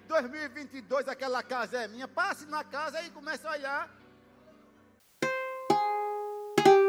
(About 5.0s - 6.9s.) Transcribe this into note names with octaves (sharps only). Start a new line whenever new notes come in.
C5
G#4
G#4
G4